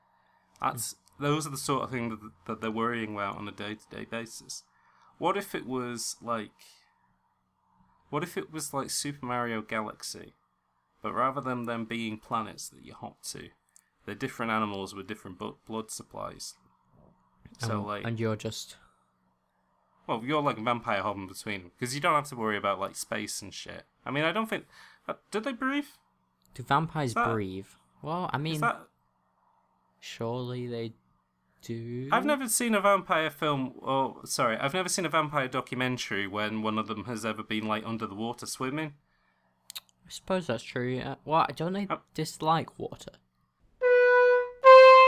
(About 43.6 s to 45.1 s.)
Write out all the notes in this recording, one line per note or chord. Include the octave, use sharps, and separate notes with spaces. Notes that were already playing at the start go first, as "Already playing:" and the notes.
B4
C5